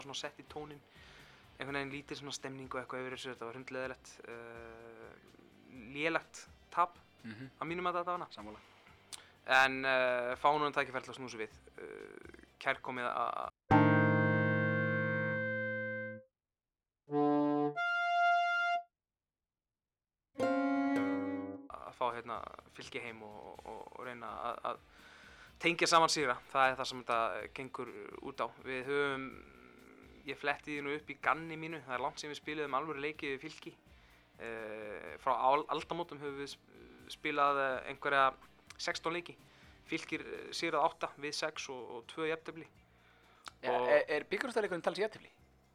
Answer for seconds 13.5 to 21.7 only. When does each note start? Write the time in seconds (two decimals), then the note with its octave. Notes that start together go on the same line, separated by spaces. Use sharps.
13.71 A2 D#3 D4 C5 G5 A5
17.10 D3
17.77 F5
20.40 C4 C#4 F5
20.96 G2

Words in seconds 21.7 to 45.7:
að fá hérna fylgi heim og, og, og reyna að, tengja saman sigra, það er það sem þetta gengur út á. Við höfum, ég fletti því nú upp í ganni mínu, það er langt sem við spilaðum alvöru leikið við fylki. Uh, frá al- aldamótum höfum við sp- spilað eh, einhverja 16 leiki. Fylkir eh, sigrað 8 við 6 og, og 2 jafntöfli. Er, Og- er, er sér jættefli?